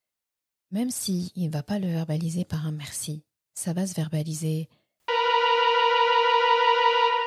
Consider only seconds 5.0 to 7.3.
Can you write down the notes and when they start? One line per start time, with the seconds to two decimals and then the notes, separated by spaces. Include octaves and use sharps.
5.08 A#4 B4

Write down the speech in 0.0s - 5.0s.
Même s'il il ne va pas le verbaliser par un merci, ça va se verbaliser